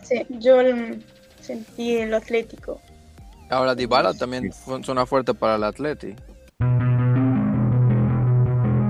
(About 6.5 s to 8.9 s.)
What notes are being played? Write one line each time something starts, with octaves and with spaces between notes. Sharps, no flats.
B2
B2
B2
C4
G#3
B2
B2
G#3
B2
B2
B2
G#3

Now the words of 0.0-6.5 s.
Sí, yo sentí el Atlético. ahora Dybala también suena fuerte para el Atleti.